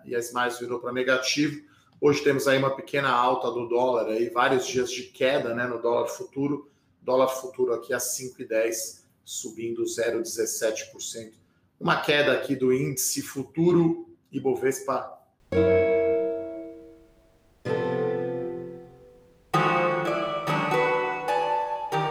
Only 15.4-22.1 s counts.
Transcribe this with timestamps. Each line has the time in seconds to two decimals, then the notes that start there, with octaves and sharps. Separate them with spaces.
15.52 E4 A#4 C#5
17.65 C3 F3 B3 G4 A4
19.53 D3 D#3 F3 G#3 F#4
20.05 E4 D5
20.47 D#3 F#3 G#3 C#4 D4
20.71 F#4 B4
21.28 D5 G#5 A5
21.92 D#3 G4 A#4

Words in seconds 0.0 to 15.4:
E a Smaia virou para negativo. Hoje temos aí uma pequena alta do dólar, aí vários dias de queda né, no dólar futuro. Dólar futuro aqui a 5,10, subindo 0,17%. Uma queda aqui do índice futuro Ibovespa